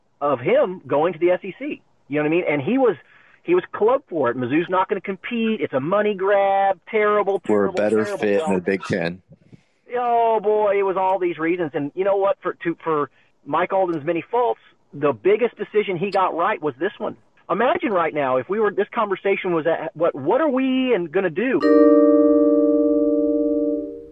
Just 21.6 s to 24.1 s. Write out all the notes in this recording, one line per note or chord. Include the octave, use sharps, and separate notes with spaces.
D4 D#4 G4 A#4 D5